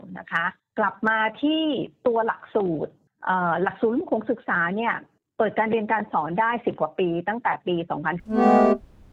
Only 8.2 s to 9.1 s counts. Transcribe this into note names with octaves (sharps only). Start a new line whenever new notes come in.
G#3 A3 B3 G4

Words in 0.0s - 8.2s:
นะคะกลับมาที่ตัวหลักสูตรหลักสูตรคงศึกษาเนี่ยเปิดการเรียนการสอนได้สิบกว่าปี ตั้งแต่ปี